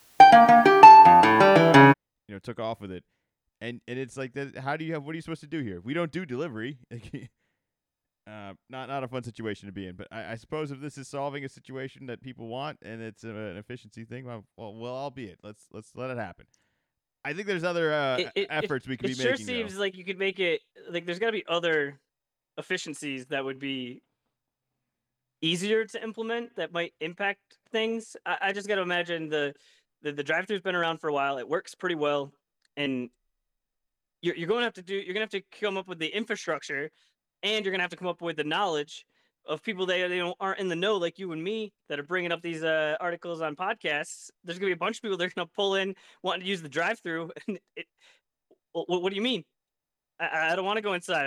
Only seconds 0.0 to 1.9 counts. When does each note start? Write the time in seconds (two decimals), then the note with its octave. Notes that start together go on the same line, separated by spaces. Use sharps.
0.20 G5
0.32 A#3
0.49 A#3
0.65 G4
0.83 A5
1.05 F2
1.23 A2
1.40 G3
1.56 E3
1.74 C#3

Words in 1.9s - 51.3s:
you know, took off with it, and and it's like that. How do you have? What are you supposed to do here? We don't do delivery. uh, not not a fun situation to be in. But I, I suppose if this is solving a situation that people want and it's a, an efficiency thing, well, well, well, I'll be it. Let's let's let it happen. I think there's other uh, It- it- it- efforts we could It be sure making. though. seems like you could make it like there's got to be other efficiencies that would be easier to implement that might impact things. I, I just got to imagine the, the the drive-through's been around for a while. It works pretty well, and you're you're going to have to do you're going to have to come up with the infrastructure, and you're to have to come up with the knowledge of people that they don't, aren't in the know like you and me that are bringing up these uh, articles on podcasts. There's going to be a bunch of people that are going to pull in wanting to use the drive-through. And it, what, what do you mean? I, I don't want to go inside.